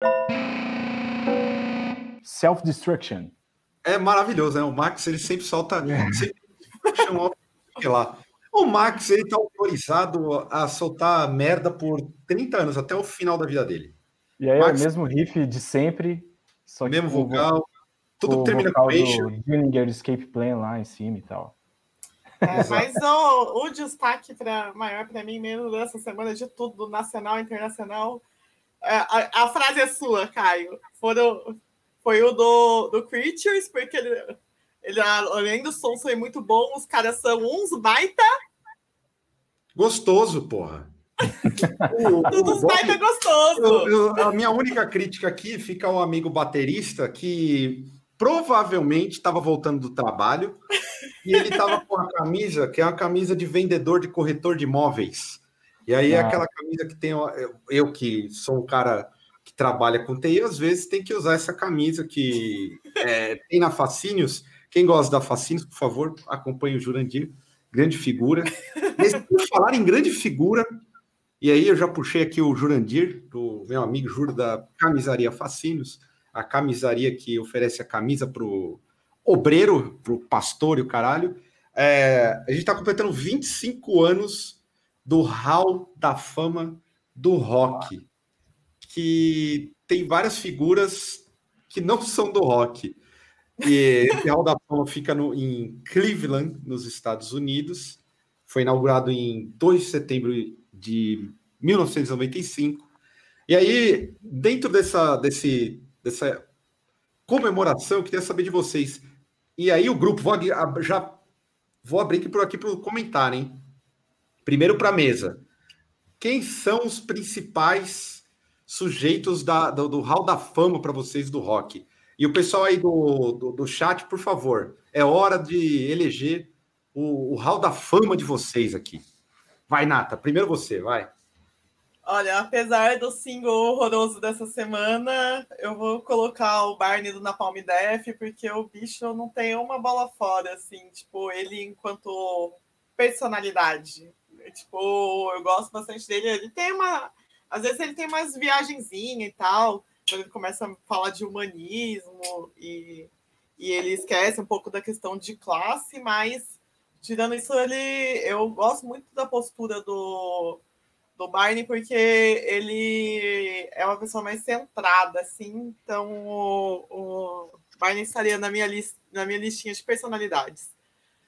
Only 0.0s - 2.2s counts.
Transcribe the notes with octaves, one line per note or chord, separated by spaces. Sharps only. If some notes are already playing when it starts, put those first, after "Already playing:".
C5 E5 B5
A#3 C4
C#4 B4 C#5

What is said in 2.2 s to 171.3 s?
Self-Destruction. É maravilhoso, né? O Max ele sempre solta, é. sempre lá. O Max ele tá autorizado a soltar merda por 30 anos até o final da vida dele. E aí Max... é o mesmo riff de sempre, só que mesmo vogal, tudo termina com o Dillinger Escape Plan lá em cima e tal. É, mas o, o destaque pra, maior para mim mesmo dessa semana de tudo, do nacional e internacional, é, a, a, frase é sua, Caio. Foram, foi o do, do Creatures, porque ele, ele, além do som ser muito bom, os caras são uns baita. Gostoso, porra. Tudo os baita gostoso. Eu, eu, a minha única crítica aqui fica ao amigo baterista que provavelmente estava voltando do trabalho e ele estava com a camisa que é uma camisa de vendedor de corretor de imóveis. E aí é ah. é aquela camisa que tem eu, eu que sou um cara trabalha com TI, às vezes tem que usar essa camisa que é, tem na Facínios. Quem gosta da Facínios, por favor, acompanhe o Jurandir, grande figura. Mas, por falar em grande figura, e aí eu já puxei aqui o Jurandir, do meu amigo Juro da Camisaria Facínios, a camisaria que oferece a camisa para o obreiro, para o pastor e o caralho. É, a gente está completando 25 anos do Hall da Fama do Rock que tem várias figuras que não são do rock. E esse Hall da Fama fica no, em Cleveland, nos Estados Unidos. Foi inaugurado em 2 de setembro de 1995. E aí, dentro dessa, desse, dessa comemoração, eu queria saber de vocês. E aí, o grupo, vou, já vou abrir aqui aqui para o comentário, hein? Primeiro para a mesa. Quem são os principais sujeitos da, do, do hall da fama para vocês do rock. E o pessoal aí do, do, do, chat, por favor, é hora de eleger o, o hall da fama de vocês aqui. Vai, Nata, primeiro você, vai. Olha, apesar do single horroroso dessa semana, eu vou colocar o Barney do Napalm Death, porque o bicho não tem uma bola fora, assim, tipo, ele enquanto personalidade. Tipo, eu gosto bastante dele. Ele tem uma às vezes ele tem umas viagenzinhas e tal, quando ele começa a falar de humanismo e, e ele esquece um pouco da questão de classe, mas tirando isso, ele eu gosto muito da postura do, do Barney, porque ele é uma pessoa mais centrada, assim, então o, o Barney estaria na minha, list, na minha listinha de personalidades.